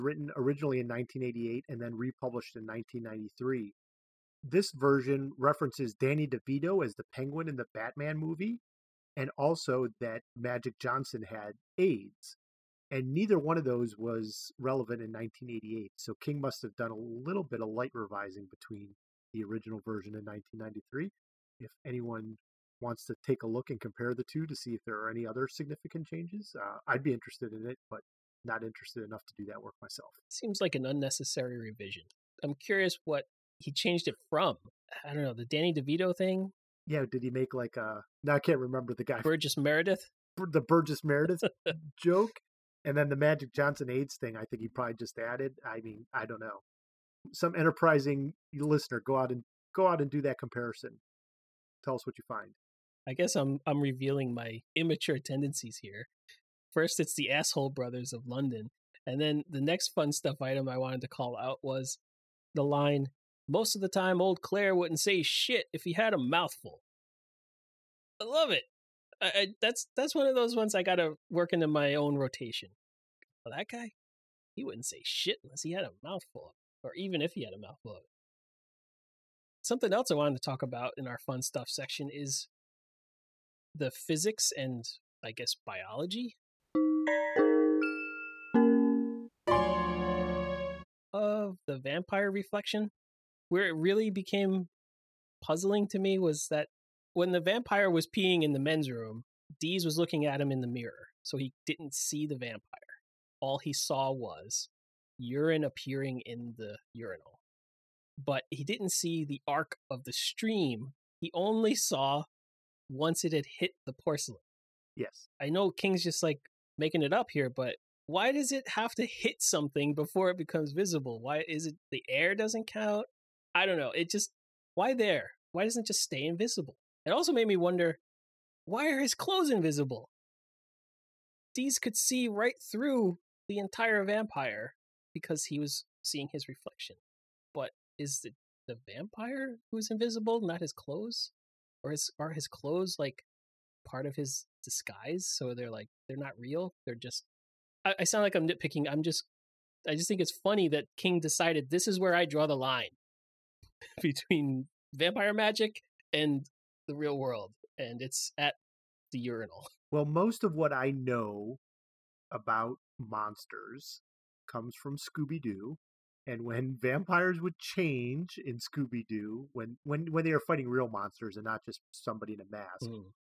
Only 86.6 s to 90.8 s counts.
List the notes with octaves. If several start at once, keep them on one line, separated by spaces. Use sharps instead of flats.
D#4
D5 A#5 G#6 A#6 B6
D#4 G#4 A#4
F6 E7
A#3 C#4 A#4
D2 F3 F#3 F4 C#5 D5 G#5 C6